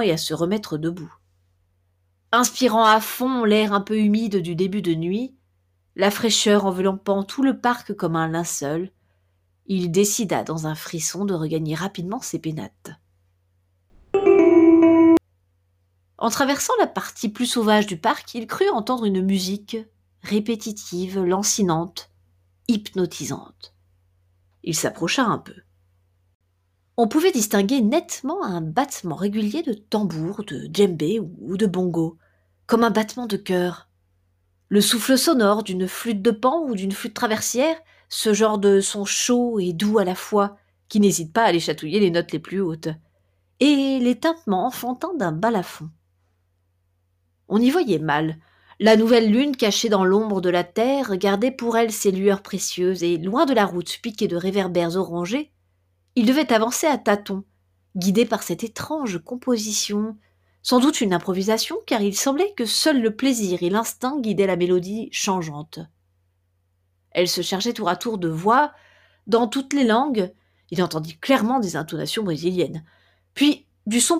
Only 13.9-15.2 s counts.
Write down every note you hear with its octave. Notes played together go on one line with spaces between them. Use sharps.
G4
F4
E4
E4